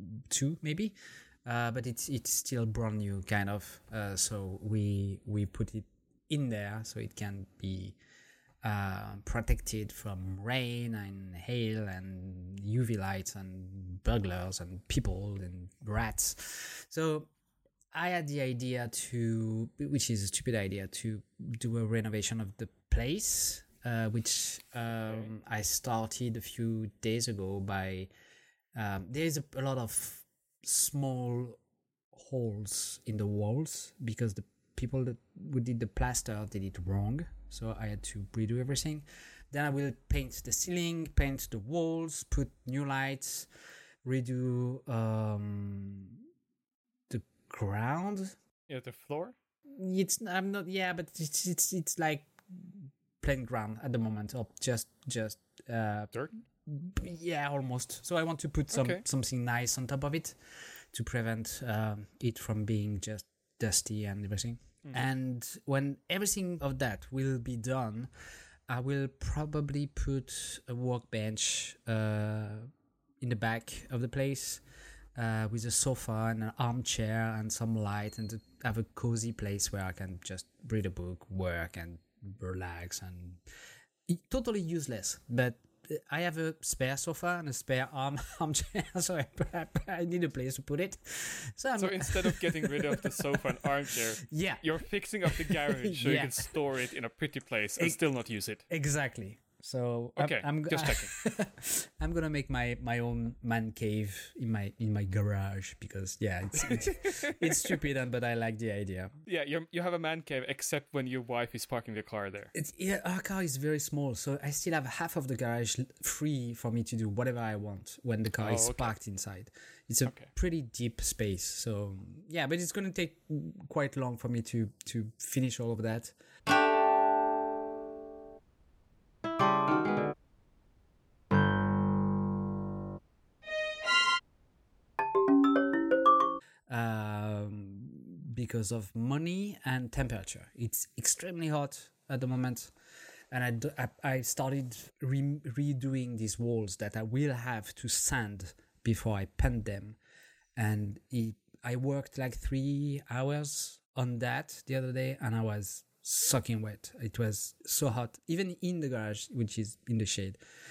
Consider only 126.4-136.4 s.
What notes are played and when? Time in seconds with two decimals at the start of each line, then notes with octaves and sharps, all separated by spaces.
126.47 A3 D4 G4
129.24 E4
129.39 C#3 G3 G4 A5 C6 D6
129.68 D#3 F#4 F6
129.85 G#3 B3
129.97 D3
131.31 G1 G6
133.47 D#5
133.85 C6 F6 B6
134.99 A5
135.15 G4
135.28 C#4
135.44 E6
135.56 C#5
135.73 E4
135.91 C5
136.06 D6
136.20 C#6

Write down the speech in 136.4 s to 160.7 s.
um, because of money and temperature. It's extremely hot at the moment. And I I started re- redoing these walls that I will have to sand before I paint them. And it, I worked like three hours on that the other day and I was soaking wet. It was so hot, even in the garage, which is in the shade.